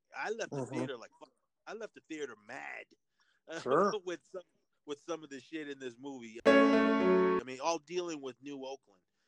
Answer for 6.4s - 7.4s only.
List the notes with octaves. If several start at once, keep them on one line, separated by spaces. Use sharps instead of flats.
A3 C#4 C#5
A3
F#3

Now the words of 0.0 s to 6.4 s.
I left the mm-hmm. theater like, I left the theater mad sure. with some with some of the shit in this movie.